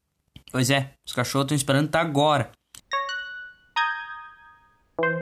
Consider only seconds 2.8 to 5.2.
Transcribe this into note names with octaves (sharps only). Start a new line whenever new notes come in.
C#5 A#6
F#6
A#5 D#6 G6 G#6
E3 C5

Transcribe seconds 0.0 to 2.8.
Pois é, os cachorros estão esperando até agora.